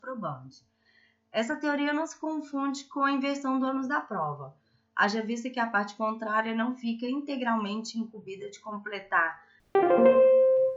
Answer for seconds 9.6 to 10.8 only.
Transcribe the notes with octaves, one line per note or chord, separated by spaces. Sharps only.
G4
F4
C5
A#3
C5